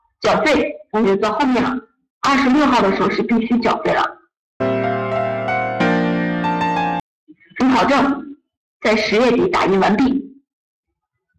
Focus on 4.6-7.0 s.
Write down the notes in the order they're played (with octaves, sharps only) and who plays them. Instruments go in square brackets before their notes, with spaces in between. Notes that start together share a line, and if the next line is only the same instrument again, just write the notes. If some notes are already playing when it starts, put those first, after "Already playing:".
Already playing: [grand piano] A#2 G3 C4 E5
F5
E5
F5
F#5
F3 A#3 D4 G5
A5
A5
G#5